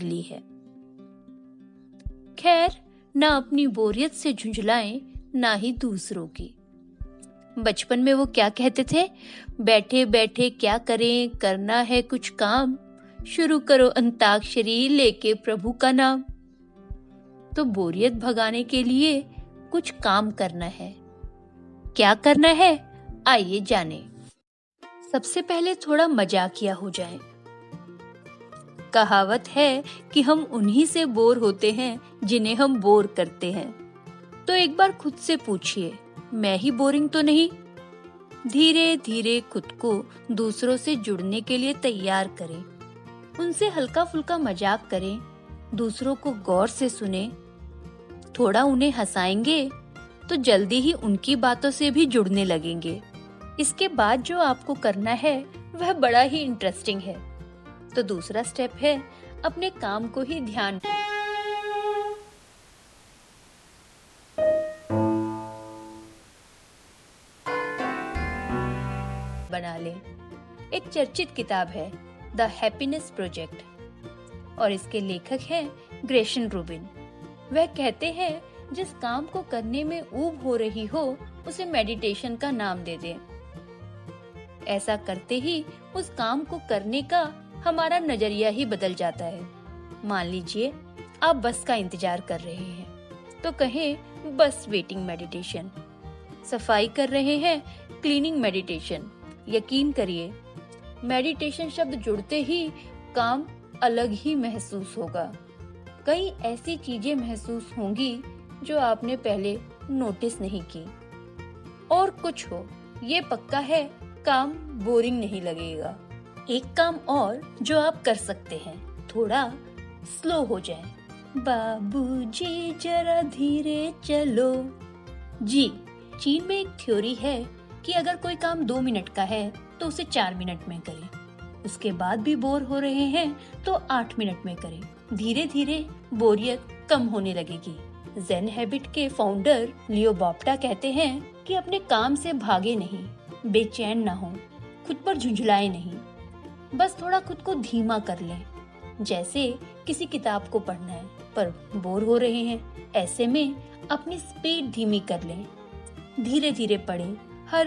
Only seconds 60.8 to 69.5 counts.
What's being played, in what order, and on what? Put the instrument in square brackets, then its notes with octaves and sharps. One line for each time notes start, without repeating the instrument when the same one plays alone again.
[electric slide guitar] G#4
[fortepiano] D#5
A2
[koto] D3 F4 [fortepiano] B4 C6
[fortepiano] C4 F#5 [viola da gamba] E4 [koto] F#4 G4
[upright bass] D#2 [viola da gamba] G3 B3 [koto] F4
[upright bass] C2 [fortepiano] B2